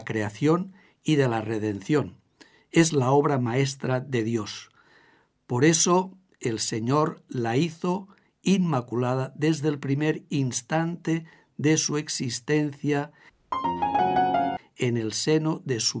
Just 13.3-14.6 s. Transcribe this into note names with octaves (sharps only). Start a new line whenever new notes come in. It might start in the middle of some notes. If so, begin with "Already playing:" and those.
C6
F2 A#5
G#5
G#5
C#3 F#3 F#5
F#5
F5